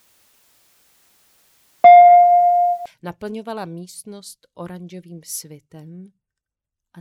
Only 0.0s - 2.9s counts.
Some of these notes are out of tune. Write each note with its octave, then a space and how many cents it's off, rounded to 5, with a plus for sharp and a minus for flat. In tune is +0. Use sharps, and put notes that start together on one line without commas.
F5 +15